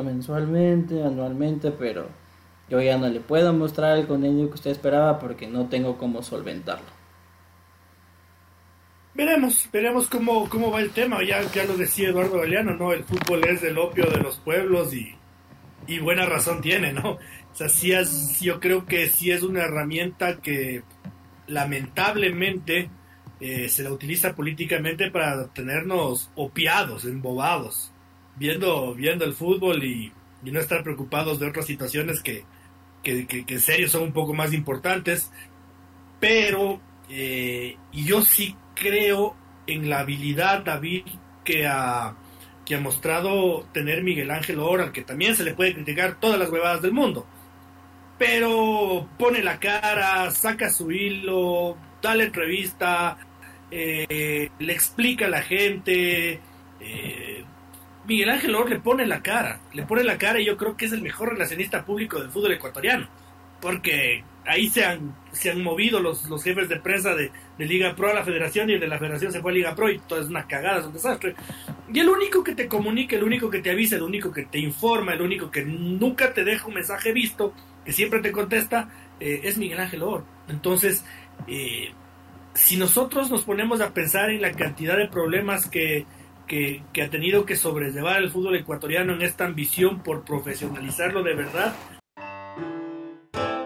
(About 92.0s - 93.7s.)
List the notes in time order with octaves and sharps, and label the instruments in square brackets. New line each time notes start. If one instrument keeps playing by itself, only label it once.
[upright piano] G2 E7
D3 E3
[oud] E3 C4 [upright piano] A4 D5 G5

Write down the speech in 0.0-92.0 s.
mensualmente, anualmente, pero yo ya no le puedo mostrar el contenido que usted esperaba porque no tengo cómo solventarlo. Veremos, veremos cómo, cómo va el tema. Ya, ya lo decía Eduardo Galeano, ¿no? El fútbol es el opio de los pueblos y, y buena razón tiene, ¿no? O sea, sí es, yo creo que sí es una herramienta que lamentablemente eh, se la utiliza políticamente para tenernos opiados, embobados, viendo, viendo el fútbol y, y no estar preocupados de otras situaciones que, que, que, en serio son un poco más importantes. Pero, eh, yo sí creo en la habilidad, David, que ha, que ha mostrado tener Miguel Ángel Oral, que también se le puede criticar todas las huevadas del mundo. Pero pone la cara, saca su hilo, da la entrevista, eh, le explica a la gente. Eh, Miguel Ángel Or le pone la cara, le pone la cara y yo creo que es el mejor relacionista público del fútbol ecuatoriano. Porque ahí se han, se han movido los, los jefes de prensa de, Liga Pro a la federación y el de la federación se fue a Liga Pro y todo es una cagada, es un desastre. Y el único que te comunica, el único que te avisa, el único que te informa, el único que nunca te deja un mensaje visto, que siempre te contesta, eh, es Miguel Ángel Or. Entonces, eh, si nosotros nos ponemos a pensar en la cantidad de problemas que, que, ha tenido que sobrellevar el fútbol ecuatoriano en esta ambición por profesionalizarlo de verdad,